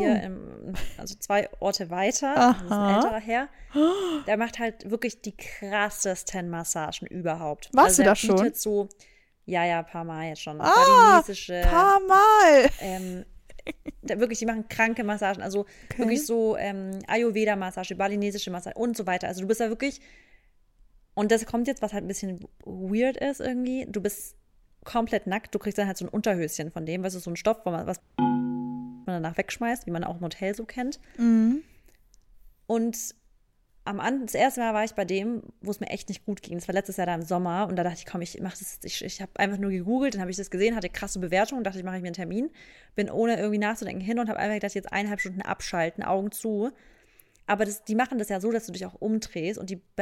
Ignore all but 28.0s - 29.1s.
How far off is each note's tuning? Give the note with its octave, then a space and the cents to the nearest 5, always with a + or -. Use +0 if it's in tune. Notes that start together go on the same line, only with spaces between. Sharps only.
D3 +0 B3 +0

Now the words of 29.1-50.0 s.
man danach wegschmeißt, wie man auch im Hotel so kennt. Mhm. Und am das erste Mal war ich bei dem, wo es mir echt nicht gut ging. Das war letztes Jahr da im Sommer und da dachte ich, komm, ich mach das, ich, ich habe einfach nur gegoogelt, dann habe ich das gesehen, hatte krasse Bewertungen, dachte ich, mache ich mir einen Termin, bin ohne irgendwie nachzudenken hin und habe einfach gedacht, jetzt eineinhalb Stunden abschalten, Augen zu aber das, die machen das ja so, dass du dich auch umdrehst und die,